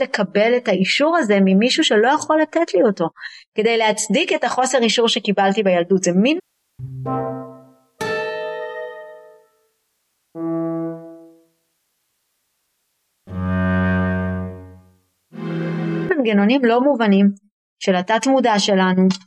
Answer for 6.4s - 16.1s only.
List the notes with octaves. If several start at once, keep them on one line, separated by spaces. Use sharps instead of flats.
C3
C4 A#4 D5 E5
A4 B4 D#5
E3
F#2
E3 G3 G#3 A#3 F#4 C5